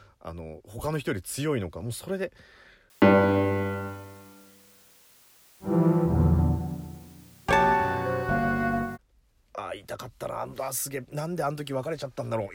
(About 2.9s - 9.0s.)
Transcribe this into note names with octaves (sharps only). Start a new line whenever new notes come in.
G2
E3 F3 G3
A#1 E2 D3 F#3
A#1 C3 F#4 G4 C#5 A5
F#2 B2
C5
G1 A#3 F5